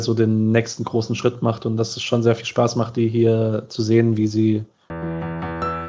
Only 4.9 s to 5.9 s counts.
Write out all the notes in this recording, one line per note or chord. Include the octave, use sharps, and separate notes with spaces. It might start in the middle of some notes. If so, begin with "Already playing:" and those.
Already playing: E2
E3
E2
E2
E3 E6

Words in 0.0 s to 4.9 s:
so den nächsten großen Schritt macht und dass es schon sehr viel Spaß macht, die hier zu sehen, wie sie